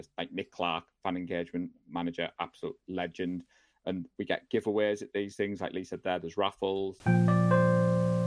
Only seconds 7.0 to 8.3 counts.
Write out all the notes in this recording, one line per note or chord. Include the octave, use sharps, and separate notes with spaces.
A#2 F3 G5
D5
C5